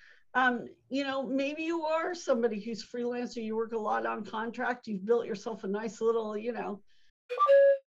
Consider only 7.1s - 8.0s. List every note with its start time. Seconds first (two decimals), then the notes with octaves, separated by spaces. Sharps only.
7.30 B4
7.38 D6
7.47 C#5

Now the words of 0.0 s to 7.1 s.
um, you know, maybe you are somebody who's freelancer, you work a lot on contract, you've built yourself a nice little, you know,